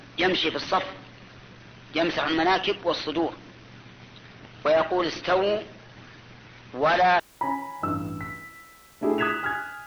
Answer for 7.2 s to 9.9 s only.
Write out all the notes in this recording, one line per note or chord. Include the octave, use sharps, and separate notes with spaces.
C#4 G#5 A#5 B5
A1 G2 E6
B6
A3 D4 E4 G4 G#4
D#6 F#6 G#6 B6 E7 F7
G#5 F6 F#6 G#6